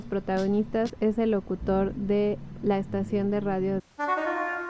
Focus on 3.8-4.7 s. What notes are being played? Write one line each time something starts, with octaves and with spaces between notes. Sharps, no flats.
D4
F#4
D#4
F4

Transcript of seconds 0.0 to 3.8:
protagonistas es el locutor de la estación de radio